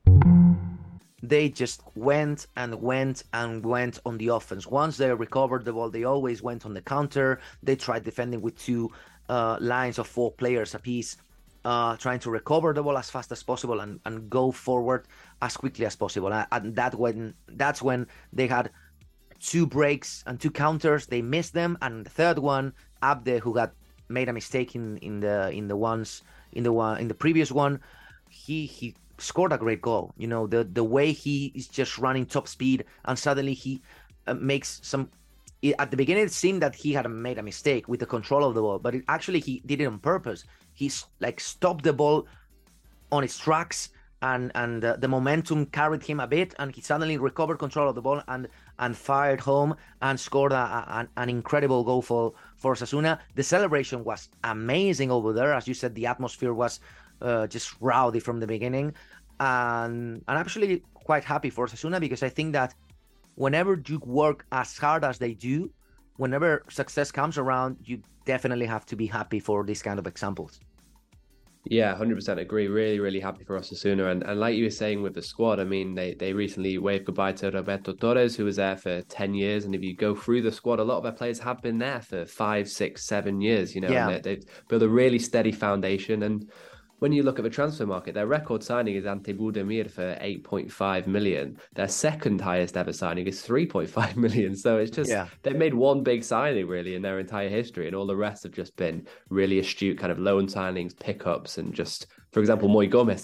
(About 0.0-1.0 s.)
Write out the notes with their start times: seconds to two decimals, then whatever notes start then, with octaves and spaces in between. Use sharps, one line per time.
0.07 F#2
0.16 C#3
0.25 F3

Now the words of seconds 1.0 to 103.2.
They just went and went and went on the offense. Once they recovered the ball, they always went on the counter. They tried defending with two uh, lines of four players apiece. uh, trying to recover the ball as fast as possible and, and go forward as quickly as possible. And that when that's when they had two breaks and two counters. They missed them, and the third one, Abde, who got made a mistake in, in the in the ones in the one in the previous one, he he scored a great goal. You know the the way he is just running top speed, and suddenly he uh, makes some. At the beginning, it seemed that he had made a mistake with the control of the ball, but it, actually he did it on purpose. He's like stopped the ball on its tracks and and uh, the momentum carried him a bit, and he suddenly recovered control of the ball and and fired home and scored a, a, an incredible goal for for Osasuna. The celebration was amazing over there, as you said. The atmosphere was uh, just rowdy from the beginning, and I'm actually quite happy for Osasuna because I think that whenever you work as hard as they do, whenever success comes around, you definitely have to be happy for these kind of examples. Yeah, hundred percent agree. Really, really happy for Osasuna, and and like you were saying with the squad, I mean, they they recently waved goodbye to Roberto Torres, who was there for ten years, and if you go through the squad, a lot of their players have been there for five, six, seven years. You know, yeah. they, they've built a really steady foundation, and when you look at the transfer market, their record signing is Ante Budimir for 8.5 million. Their second highest ever signing is 3.5 million. So it's just, yeah. they've made one big signing really in their entire history, and all the rest have just been really astute kind of loan signings, pickups, and just, for example, Moi Gómez